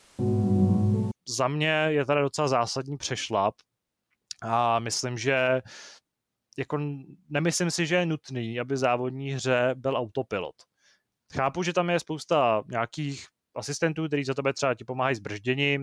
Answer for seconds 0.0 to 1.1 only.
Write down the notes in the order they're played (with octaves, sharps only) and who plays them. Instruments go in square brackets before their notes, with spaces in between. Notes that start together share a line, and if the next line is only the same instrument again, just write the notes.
[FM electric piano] G#2 [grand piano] B2
[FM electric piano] G2
[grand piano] F#3
[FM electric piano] G#2
[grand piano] A3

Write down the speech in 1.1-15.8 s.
za mě je teda docela zásadní přešlap a myslím, že jako nemyslím si, že je nutný, aby závodní hře byl autopilot. Chápu, že tam je spousta nějakých asistentů, který za tebe třeba ti pomáhají s bržděním,